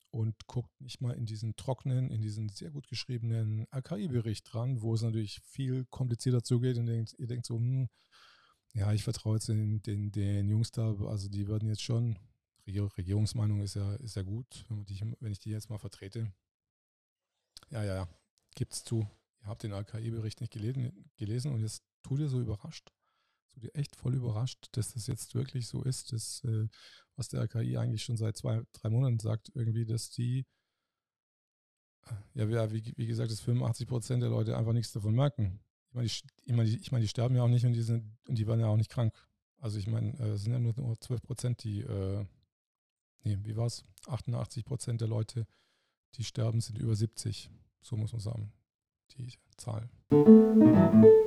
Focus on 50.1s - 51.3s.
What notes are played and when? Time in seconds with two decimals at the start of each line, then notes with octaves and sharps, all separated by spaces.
50.11 D3
50.26 A3 B3
50.61 B2 D#4
50.73 G2 E3 F#3
50.89 E2 A2
51.02 A4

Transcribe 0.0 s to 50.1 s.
und guckt nicht mal in diesen trockenen, in diesen sehr gut geschriebenen AKI-Bericht dran, wo es natürlich viel komplizierter zugeht und ihr denkt so, hm, ja, ich vertraue jetzt den, den, den Jungs da, also die werden jetzt schon, Regierungsmeinung ist ja, ist ja gut, wenn, die, wenn ich die jetzt mal vertrete. Ja, ja, ja, gibt's zu. Ihr habt den AKI-Bericht nicht gelesen, gelesen und jetzt tut ihr so überrascht so dir echt voll überrascht, dass das jetzt wirklich so ist, dass, äh, was der RKI eigentlich schon seit zwei, drei Monaten sagt, irgendwie, dass die, ja, wie, wie gesagt, dass 85 Prozent der Leute einfach nichts davon merken. Ich meine, die, ich meine, die, ich meine, die sterben ja auch nicht und die, sind, und die werden ja auch nicht krank. Also ich meine, äh, es sind ja nur, nur 12 Prozent, die, äh, nee, wie war es? 88 Prozent der Leute, die sterben, sind über 70. So muss man sagen, die Zahl,